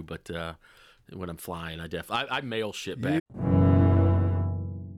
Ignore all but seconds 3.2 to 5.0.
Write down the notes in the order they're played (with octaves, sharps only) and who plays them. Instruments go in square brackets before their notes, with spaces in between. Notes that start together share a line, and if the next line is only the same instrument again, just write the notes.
[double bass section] F#1 B1 F#2 E3